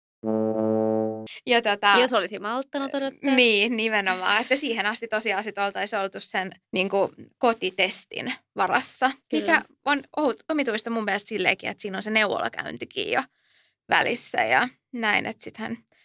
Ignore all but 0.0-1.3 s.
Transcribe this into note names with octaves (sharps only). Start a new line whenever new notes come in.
A2
A2